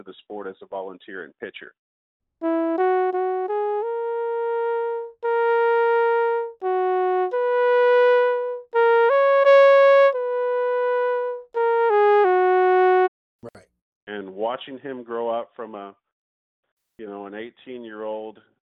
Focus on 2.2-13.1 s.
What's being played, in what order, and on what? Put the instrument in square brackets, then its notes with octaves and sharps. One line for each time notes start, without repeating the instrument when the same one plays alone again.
[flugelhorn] E4
F#4
F#4
G#4
A#4
A#4
F#4
B4
A#4
C#5
C#5
B4
A#4
G#4
F#4